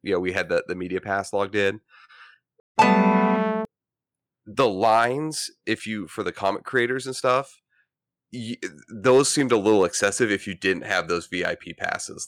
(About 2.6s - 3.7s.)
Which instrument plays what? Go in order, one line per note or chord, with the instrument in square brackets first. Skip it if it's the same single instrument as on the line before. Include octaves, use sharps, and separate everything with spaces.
[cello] F#3 G3 [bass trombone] A3 [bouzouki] B3 A5